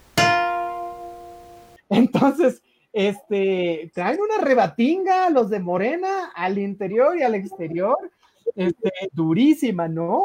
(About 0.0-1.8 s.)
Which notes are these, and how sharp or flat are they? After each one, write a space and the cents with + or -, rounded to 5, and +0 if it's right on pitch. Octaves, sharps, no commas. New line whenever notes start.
F4 +0 A#4 +25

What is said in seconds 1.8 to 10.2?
Entonces, este, traen una rebatinga los de Morena al interior y al exterior, este, durísima, ¿no?